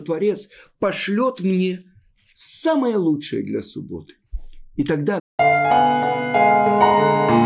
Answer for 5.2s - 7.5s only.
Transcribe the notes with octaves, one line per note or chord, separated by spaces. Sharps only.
D3 F5
G#5
B3 F#5
B3 F#5
G#3 F5 G#5
G#3
F#5 A#5
D3
A#2